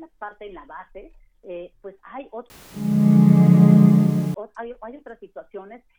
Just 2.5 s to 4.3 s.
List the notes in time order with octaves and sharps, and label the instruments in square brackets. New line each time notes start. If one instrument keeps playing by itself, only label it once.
[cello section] D3 F3 F#3 G#3